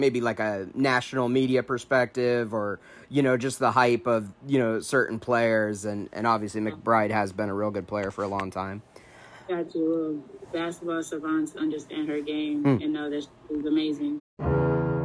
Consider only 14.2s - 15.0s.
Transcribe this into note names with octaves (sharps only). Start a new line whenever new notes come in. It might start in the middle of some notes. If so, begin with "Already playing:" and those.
E2 C#3